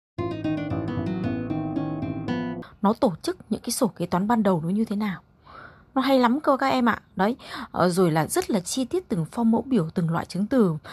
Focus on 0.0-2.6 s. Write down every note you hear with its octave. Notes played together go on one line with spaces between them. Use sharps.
A1 F4
D#4
D#3 D#4
D4
A1 D4
B3
A1
F#3
A1 B3
D#3 C4
D#3 C#4
A1 C4
F3 B3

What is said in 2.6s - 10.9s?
nó tổ chức những cái sổ kế toán ban đầu nó như thế nào. Nó hay lắm cơ các em ạ. Đấy ờ, rồi là rất là chi tiết từng form mẫu biểu từng loại chứng từ